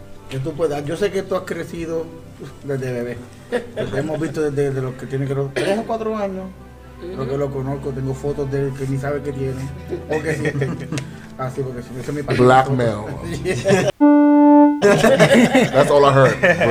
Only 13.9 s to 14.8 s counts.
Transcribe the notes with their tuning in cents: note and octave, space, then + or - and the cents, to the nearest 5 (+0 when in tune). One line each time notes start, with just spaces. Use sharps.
D4 -5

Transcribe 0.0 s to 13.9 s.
que tú puedas. Yo sé que tú has crecido desde bebé. Te hemos visto desde, desde los que tiene que los tres o cuatro años. Creo que lo conozco, tengo fotos de él que ni sabe que tiene. O que sí. Ah, sí, porque si es mi papá. Blackmail.